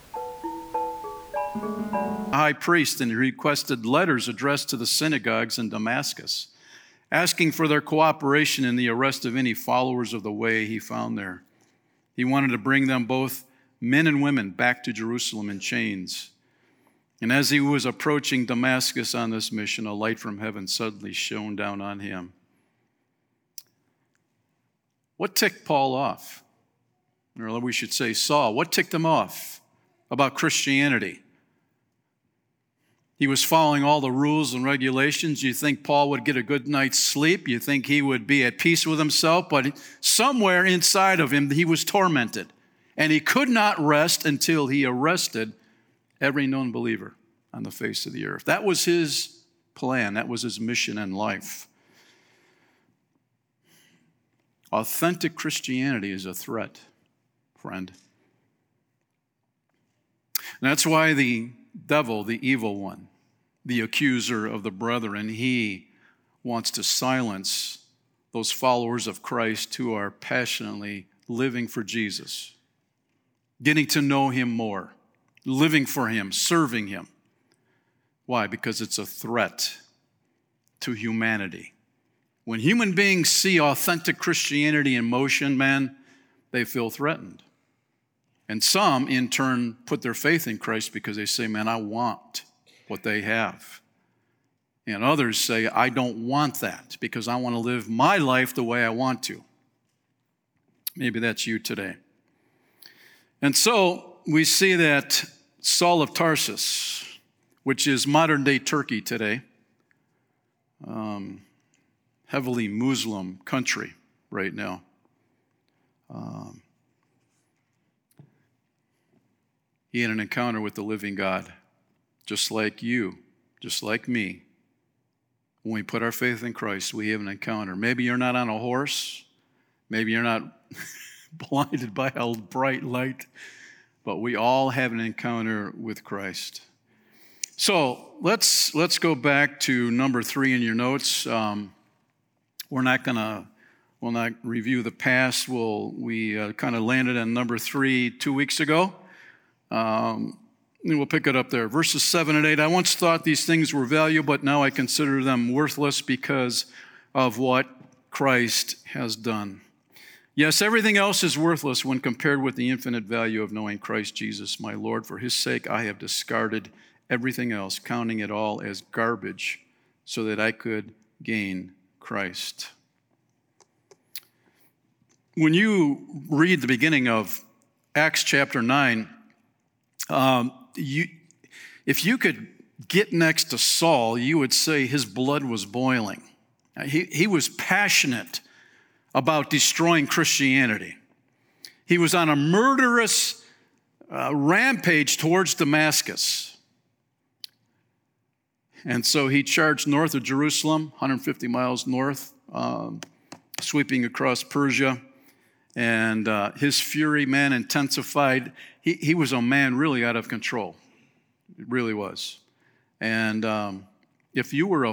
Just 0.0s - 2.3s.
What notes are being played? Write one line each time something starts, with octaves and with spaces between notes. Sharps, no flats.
B4 F#5 A5
E4
B4 F#5 A5
G#4
D5 G#5 B5
G#3
A3 G#4
G#3
F#3 D5 G#5 B5
A3
G#3